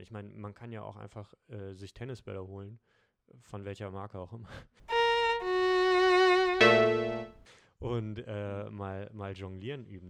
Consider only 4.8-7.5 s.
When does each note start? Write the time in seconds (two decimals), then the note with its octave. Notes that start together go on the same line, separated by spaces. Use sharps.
4.91 A#4
5.44 F#4
6.61 A#2 A3 E5